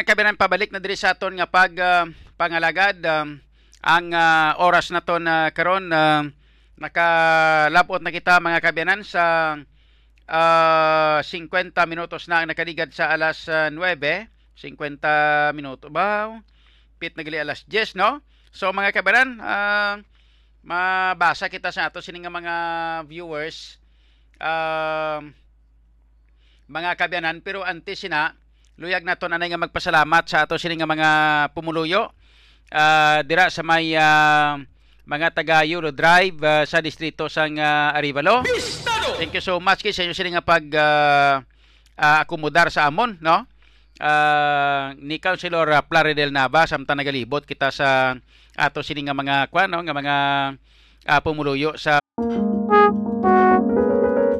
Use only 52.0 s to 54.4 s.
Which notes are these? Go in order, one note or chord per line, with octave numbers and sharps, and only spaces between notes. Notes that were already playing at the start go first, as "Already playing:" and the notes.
A#3
G#3
G#3
A#3 G#4
G#3
A#3
G#3 B3 F#4
B3
A#3 C#4
A#4
G#4 B4
A#4 C#5
G#4 B4
A#4 C#5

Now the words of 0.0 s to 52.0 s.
kabinan pabalik na diri sa aton nga pag ah, pangalagad um, ang ah, oras na to na karon uh, nakalabot na kita mga kabinan sa ah, 50 minutos na ang nakaligad sa alas ah, 9 50 minuto ba? Pit na gali alas 10 no? So mga kabinan ah, mabasa kita sa ato sining mga viewers ah, mga kabyanan pero antes sina luyag nato anay nga magpasalamat sa ato sini nga mga pumuluyo ah, dira sa may ah, mga taga Euro Drive ah, sa distrito sang ah, Arivalo. Thank you so much kay sa inyo sini nga pag ah, ah, akomodar sa amon, no? Ah, ni Councilor Plaridel Nava samtang nagalibot kita sa ato sini nga mga kwan, no? nga mga ah, pumuluyo sa